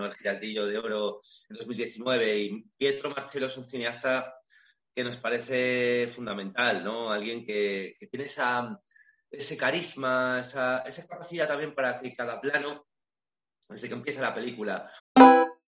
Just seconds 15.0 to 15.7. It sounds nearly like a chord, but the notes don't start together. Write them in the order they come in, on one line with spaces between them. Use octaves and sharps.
C4 B4 E4